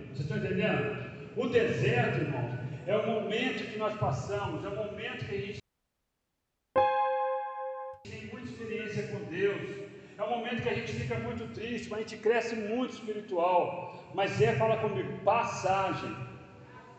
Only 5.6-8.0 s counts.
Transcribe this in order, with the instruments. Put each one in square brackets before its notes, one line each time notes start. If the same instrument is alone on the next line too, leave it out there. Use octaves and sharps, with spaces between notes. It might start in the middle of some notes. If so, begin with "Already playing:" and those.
[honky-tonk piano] C5 G#5